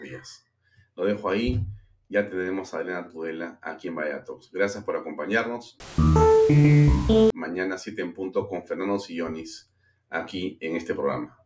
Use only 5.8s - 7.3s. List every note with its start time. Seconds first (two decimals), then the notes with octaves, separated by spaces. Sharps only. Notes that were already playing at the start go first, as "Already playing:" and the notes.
5.98 D#2
6.16 A4
6.49 D3
6.64 D3
6.88 C2
7.09 A3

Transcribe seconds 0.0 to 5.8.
días. Lo dejo ahí ya tenemos a Adriana Tudela aquí en Vaya Gracias por acompañarnos.